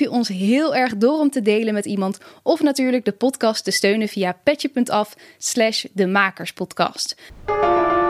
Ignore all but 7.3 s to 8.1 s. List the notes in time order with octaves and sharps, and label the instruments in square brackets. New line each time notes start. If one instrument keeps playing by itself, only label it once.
[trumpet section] D4 A4 D5 [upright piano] G#4
[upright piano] F4
E4
F4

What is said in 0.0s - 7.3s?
je ons heel erg door om te delen met iemand of natuurlijk de podcast te steunen via petje.af slash de makerspodcast.